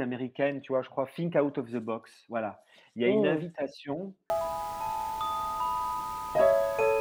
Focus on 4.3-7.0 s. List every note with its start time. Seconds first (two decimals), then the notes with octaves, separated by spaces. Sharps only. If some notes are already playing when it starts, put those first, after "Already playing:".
Already playing: E5 G#5 D#6
4.41 B5
4.81 A5
5.21 D#6
5.60 B5
6.00 B5
6.35 D#5
6.38 C#5 E5 G#6
6.78 A4 C#5 D#7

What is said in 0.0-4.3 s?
américaine, tu vois, je crois, think out of the box. Voilà. Il y a une oh. invitation,